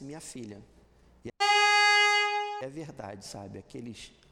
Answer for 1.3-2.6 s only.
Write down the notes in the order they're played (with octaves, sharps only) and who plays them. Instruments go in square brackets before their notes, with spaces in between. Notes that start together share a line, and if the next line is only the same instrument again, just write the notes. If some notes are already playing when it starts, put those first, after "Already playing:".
[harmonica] G#4